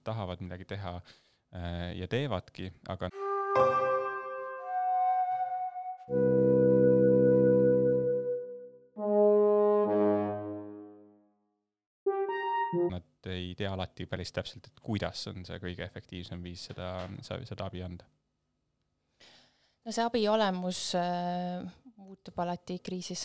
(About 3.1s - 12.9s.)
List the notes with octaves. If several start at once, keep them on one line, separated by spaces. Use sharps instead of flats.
G4
C5 D6
F#5
C2 B4
G#3
G#2
G4
A#5
F3